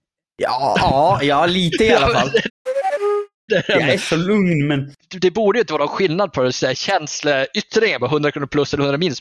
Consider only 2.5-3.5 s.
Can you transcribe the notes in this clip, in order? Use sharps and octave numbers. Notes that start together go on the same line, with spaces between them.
C5
C#5
G5
D5
G#4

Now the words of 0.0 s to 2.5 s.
Ja, ja, lite i alla fall.